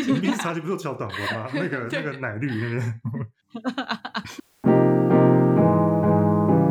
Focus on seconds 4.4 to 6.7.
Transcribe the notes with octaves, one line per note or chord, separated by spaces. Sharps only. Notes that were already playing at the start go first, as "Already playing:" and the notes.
C3 F3 A#3 D#4 G4
C3 F3 A#3 D#4 G4
G#2 E3 G#3
G#2 E3 G#3
C#3 E3 G3